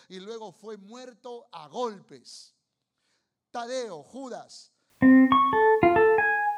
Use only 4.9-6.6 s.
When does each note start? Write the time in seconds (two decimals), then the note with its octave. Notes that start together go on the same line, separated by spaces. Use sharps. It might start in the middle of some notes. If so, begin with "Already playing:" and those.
5.02 C4
5.32 C#6
5.53 A4
5.83 F4
5.96 A4
6.18 G#5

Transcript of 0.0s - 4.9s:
y luego fue muerto a golpes. Tadeo, Judas,